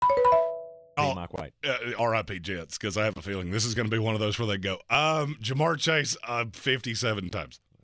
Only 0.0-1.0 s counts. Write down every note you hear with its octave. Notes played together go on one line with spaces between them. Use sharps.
B5
C#5
B4
B5
E5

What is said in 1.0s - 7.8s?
all, Mike White. uh, RIP Jets, because I have a feeling this is going to be one of those where they go, um, Ja'Marr Chase uh, 57 times.